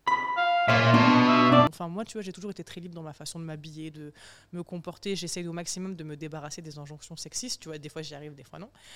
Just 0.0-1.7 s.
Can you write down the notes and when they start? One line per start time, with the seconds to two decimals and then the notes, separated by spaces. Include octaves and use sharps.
0.07 B5
0.37 F5
0.68 A#2 A#3 F4 C#5 E5
0.94 B2 D4
1.28 E5
1.52 D4 D5